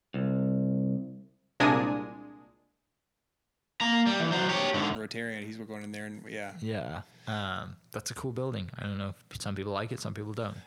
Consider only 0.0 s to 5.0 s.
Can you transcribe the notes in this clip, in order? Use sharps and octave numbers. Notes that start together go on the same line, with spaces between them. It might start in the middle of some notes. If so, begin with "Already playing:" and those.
C2
C2 A#2 G#3 D4 G#5 D#6
A#3 A#5
G3
E3
F#3 C5
G4 C#5
G#2 D3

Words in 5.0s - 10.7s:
Rotarian. He's going in there, and yeah, Yeah, um, that's a cool building. I don't know if some people like it, some people don't.